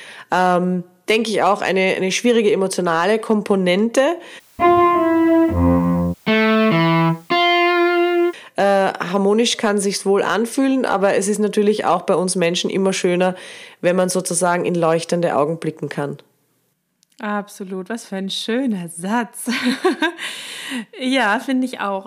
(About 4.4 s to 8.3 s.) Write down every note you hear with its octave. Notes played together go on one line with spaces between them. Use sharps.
F4
E4
F2
A3
E3
F4